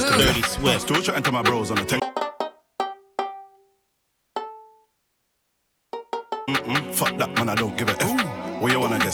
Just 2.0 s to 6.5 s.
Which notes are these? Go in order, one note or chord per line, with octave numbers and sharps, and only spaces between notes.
C4
D#4
D4
D#4
G4
G4
A4
A#4
A#4
A4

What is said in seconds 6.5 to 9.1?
Mm-hmm. Fuck that, man, I don't give a F. What you wanna get?